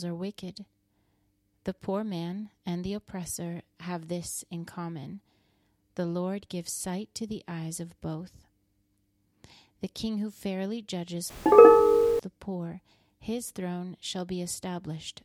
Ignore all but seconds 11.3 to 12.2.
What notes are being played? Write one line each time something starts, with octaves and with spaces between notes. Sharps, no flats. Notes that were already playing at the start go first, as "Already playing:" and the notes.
D#4
G#4
A#4
D#4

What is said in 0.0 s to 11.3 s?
are wicked. The poor man and the oppressor have this in common the Lord gives sight to the eyes of both. The king who fairly judges